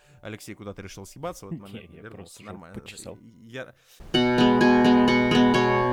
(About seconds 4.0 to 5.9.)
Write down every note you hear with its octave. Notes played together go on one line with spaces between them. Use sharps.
B2 F#5
G#3 B3
B2 G#5
G#3 B3
B2 F#5
G#3 B3
B2 C#5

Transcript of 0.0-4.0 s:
Алексей куда-то решил съебаться в этот Не, момент? я Вернулся, просто нормально. почесал. Я